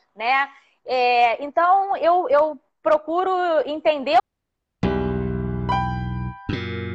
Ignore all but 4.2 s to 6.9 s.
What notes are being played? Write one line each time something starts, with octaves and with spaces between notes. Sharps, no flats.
B1 E2 E3 G3
G5 B5
F#2 A#2